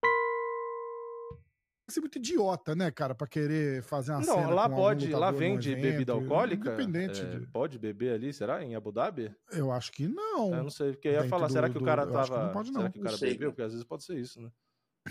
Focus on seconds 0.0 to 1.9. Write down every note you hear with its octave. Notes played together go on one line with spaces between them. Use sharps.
A#4 B5 C6 B6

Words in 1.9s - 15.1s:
que ser muito idiota, né, cara, pra querer fazer uma Não, cena lá pode, lá vende evento, bebida alcoólica. Independente É, de... Pode beber ali, será? Em Abu Dhabi? Eu acho que não. Eu não sei, porque eu ia falar, do- será que o do- cara eu acho que tava. não pode, não. Será que o Não cara sei, bebeu? cara. Porque às vezes pode ser isso, né?